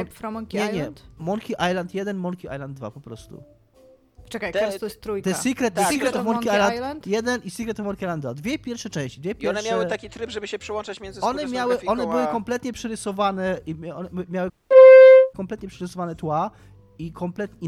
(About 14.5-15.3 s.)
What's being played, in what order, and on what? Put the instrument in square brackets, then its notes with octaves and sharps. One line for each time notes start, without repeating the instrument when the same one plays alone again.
[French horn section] C5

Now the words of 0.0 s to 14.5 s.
Mon- from Monkey Nie, nie. Island? Monkey Island 1, Monkey Island 2 po prostu. Czekaj, Te- Curse to jest trójka. The Secret, The Tak. Secret of Monkey, Island, 1 i Secret of Monkey Island 2. Dwie pierwsze części, dwie I pierwsze... one miały taki tryb, żeby się przełączać między One miały, grafiką, one były a- kompletnie przerysowane i miały